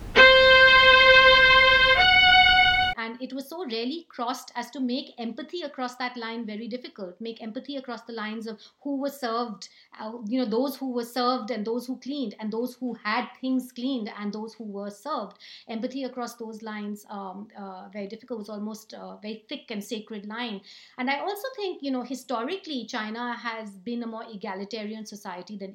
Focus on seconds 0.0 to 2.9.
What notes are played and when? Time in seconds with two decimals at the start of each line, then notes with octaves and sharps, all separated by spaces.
0.16 C5
1.98 F#5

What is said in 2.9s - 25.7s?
And it was so rarely crossed as to make empathy across that line very difficult, make empathy across the lines of who was served, uh, you know, those who were served and those who cleaned and those who had things cleaned and those who were served. Empathy across those lines, um, uh, very difficult, was almost a very thick and sacred line. And I also think, you know, historically, China has been a more egalitarian society than